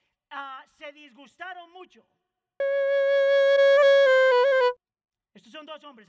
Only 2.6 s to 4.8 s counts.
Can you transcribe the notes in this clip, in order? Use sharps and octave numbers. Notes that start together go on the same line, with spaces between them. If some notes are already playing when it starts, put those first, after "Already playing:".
Already playing: C#5
C#5
D5
C#5
C5
B4
C#5
C5
B4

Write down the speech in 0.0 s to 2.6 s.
Ah, se disgustaron mucho.